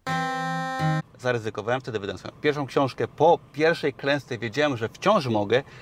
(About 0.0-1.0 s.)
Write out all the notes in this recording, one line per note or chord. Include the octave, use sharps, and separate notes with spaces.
E3 C4 B4 C5
D#3